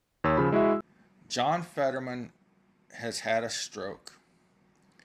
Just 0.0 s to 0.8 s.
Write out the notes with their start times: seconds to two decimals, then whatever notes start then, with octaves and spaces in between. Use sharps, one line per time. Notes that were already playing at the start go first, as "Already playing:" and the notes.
0.24 D#2 C#5 E6
0.37 C#3 F3 B5
0.52 G#3 E4 F#4 E5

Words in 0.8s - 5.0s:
John Fetterman has had a stroke.